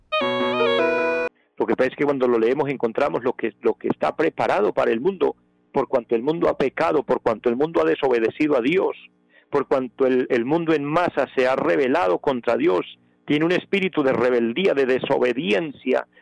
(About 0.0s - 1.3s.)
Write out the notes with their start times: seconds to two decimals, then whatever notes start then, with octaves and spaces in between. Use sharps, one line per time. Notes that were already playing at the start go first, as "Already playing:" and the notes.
0.12 D#5
0.20 B2 C#5
0.40 B2
0.53 D#5
0.60 A#4
0.66 C#5
0.78 E4 B4
0.98 E4